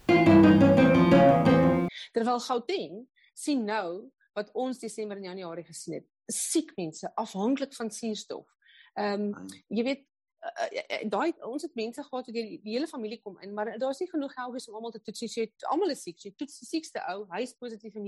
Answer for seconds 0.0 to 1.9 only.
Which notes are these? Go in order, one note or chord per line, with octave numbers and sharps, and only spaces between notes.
E3 F4
G2 E4
E3 D#4
G2 C#4
E2 C4
F3
C#3 C#4
E2
E2 C4
F3